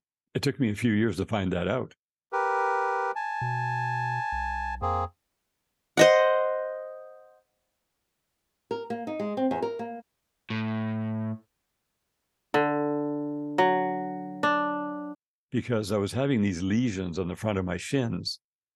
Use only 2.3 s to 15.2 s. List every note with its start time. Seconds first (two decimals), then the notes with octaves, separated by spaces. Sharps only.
2.33 G4 A#4 B4
3.16 G#5 A5
3.42 B2
4.32 B1
4.82 F2 A#3 C4 G#4
5.97 C5 D#5 F#5
8.71 A#4
8.90 A#3
9.07 D#4
9.20 G#3
9.37 C4
9.51 E2
9.62 A#4
9.79 A#3
10.50 A2
12.54 D3
13.58 F#3
14.43 D4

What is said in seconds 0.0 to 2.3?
it took me a few years to find that out